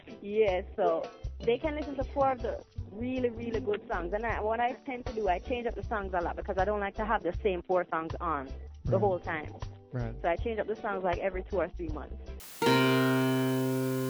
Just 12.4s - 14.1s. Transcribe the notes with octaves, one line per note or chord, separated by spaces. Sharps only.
C3 A#4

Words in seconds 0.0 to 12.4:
yeah, so they can listen to four of the really, really good songs. And I, what I tend to do, I change up the songs a lot because I don't like to have the same four songs on the Right. whole time. Right. So I change up the songs like every two or three months.